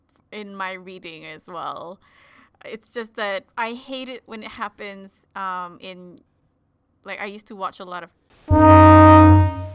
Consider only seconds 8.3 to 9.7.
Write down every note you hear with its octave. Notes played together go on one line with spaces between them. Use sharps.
F#2 D#4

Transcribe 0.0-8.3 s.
in my reading as well. It's just that I hate it when it happens um in like I used to watch a lot of